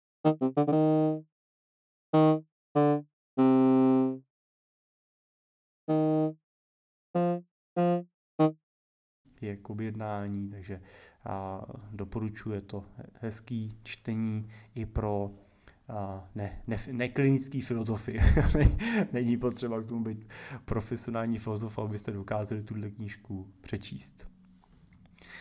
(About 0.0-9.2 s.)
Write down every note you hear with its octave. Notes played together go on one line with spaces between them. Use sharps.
D#3
C3
D3
D3
D#3
D#3
D3
C3
D#3
F3
F3
D#3